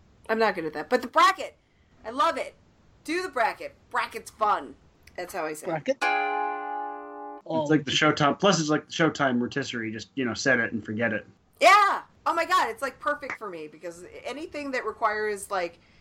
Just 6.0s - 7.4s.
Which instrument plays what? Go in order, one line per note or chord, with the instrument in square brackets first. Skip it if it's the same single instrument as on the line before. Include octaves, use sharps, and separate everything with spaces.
[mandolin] D4 F4 G#4 G5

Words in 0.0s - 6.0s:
I'm not good at that. But the bracket, I love it. Do the bracket. Bracket's fun. That's how I say. bracket.